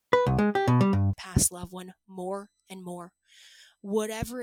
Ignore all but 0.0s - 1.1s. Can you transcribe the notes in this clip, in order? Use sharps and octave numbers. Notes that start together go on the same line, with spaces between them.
B4
C2
G#3
G4
B2
G3
G2